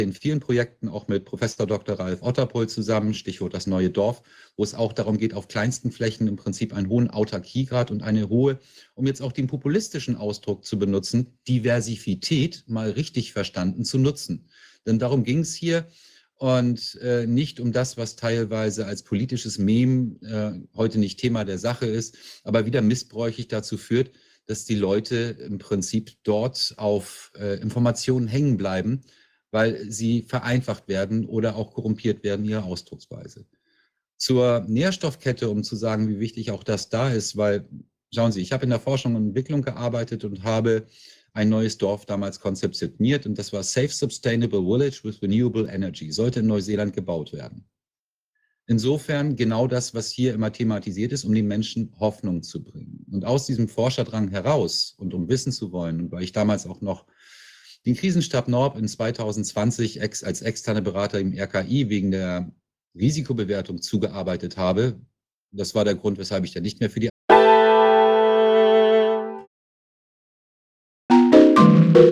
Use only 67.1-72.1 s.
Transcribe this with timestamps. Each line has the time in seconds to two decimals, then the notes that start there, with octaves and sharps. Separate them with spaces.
67.30 A3 G4 B4 A5
71.10 B3 F4 G5 A#5
71.32 C#4 D#4 F#4 A4 C5 D#5
71.56 D#3 F3 G3 A3 C6 D6
71.75 E3
71.95 F4 F#4 A#4 B4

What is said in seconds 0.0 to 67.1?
in vielen Projekten, auch mit Professor Dr. Ralf Otterpohl zusammen, Stichwort das neue Dorf, wo es auch darum geht, auf kleinsten Flächen im Prinzip einen hohen Autarkiegrad und eine hohe, um jetzt auch den populistischen Ausdruck zu benutzen, Diversität mal richtig verstanden zu nutzen. Denn darum ging es hier, und äh, nicht um das, was teilweise als politisches Mem äh, heute nicht Thema der Sache ist, aber wieder missbräuchlich dazu führt, dass die Leute im Prinzip dort auf äh, Informationen hängen bleiben, weil sie vereinfacht werden oder auch korrumpiert werden, ihre Ausdrucksweise. Zur Nährstoffkette, um zu sagen, wie wichtig auch das da ist, weil, schauen Sie, ich habe in der Forschung und Entwicklung gearbeitet und habe ein neues Dorf damals konzeptioniert und das war Safe Sustainable Village with Renewable Energy, sollte in Neuseeland gebaut werden. Insofern genau das, was hier immer thematisiert ist, um den Menschen Hoffnung zu bringen. Und aus diesem Forscherdrang heraus und um wissen zu wollen, und weil ich damals auch noch den Krisenstab Norb in 2020 ex, als externe Berater im RKI wegen der Risikobewertung zugearbeitet habe, das war der Grund, weshalb ich da nicht mehr für die